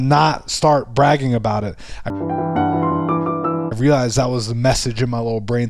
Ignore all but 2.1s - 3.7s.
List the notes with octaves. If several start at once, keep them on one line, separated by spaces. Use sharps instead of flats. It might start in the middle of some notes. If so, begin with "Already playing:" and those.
Already playing: G2
E3
G5
E3
G2 F#5
E3
C6
G2
E3 D6
E3 D6
E3 E6